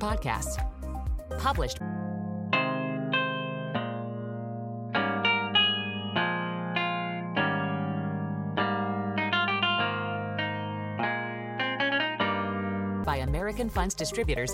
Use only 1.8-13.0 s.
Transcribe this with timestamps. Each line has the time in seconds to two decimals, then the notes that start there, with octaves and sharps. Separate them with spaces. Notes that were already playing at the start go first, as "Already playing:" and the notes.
Already playing: G#2 F3 G#3
2.53 C3 D#3 G#3 C5
3.13 C5
3.75 A#2 G#3
4.95 G#2 G3 A#3 C#4
5.25 A#4
5.55 G#4
6.16 A#2 F3 G#3
6.76 F4
7.36 G#2 D#3 G3 A#3 C#4
8.57 G#2 G3 A#3
9.18 D#4
9.33 F4
9.48 G4
9.63 F4
9.78 G#2 D#3 A#3
10.39 D#4
10.99 A#2 G#3
11.60 C4
11.80 C#4
11.92 C#4
12.00 D#4
12.20 G2 G3 A#3 D#4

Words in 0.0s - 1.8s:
podcasts. Published